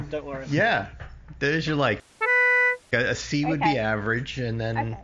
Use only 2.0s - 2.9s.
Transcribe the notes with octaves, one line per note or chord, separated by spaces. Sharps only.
A4
B4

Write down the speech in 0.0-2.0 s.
Don't worry. Yeah, there's your like.